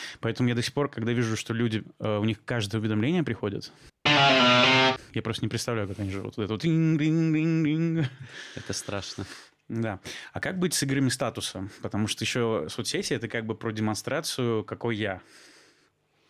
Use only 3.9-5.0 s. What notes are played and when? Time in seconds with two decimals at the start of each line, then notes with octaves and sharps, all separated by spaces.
4.06 D3
4.17 C#3
4.29 C3
4.39 B2
4.63 C3